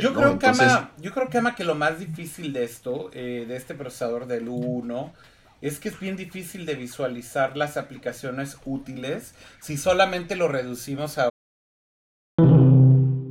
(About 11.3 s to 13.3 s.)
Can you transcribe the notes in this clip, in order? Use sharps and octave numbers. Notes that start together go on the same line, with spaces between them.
E3
C3
D#3
C3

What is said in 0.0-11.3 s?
Yo, creo, que ama, yo creo que ama que lo más difícil de esto, eh, de este procesador del U1, es que es bien difícil de visualizar las aplicaciones útiles si solamente lo reducimos a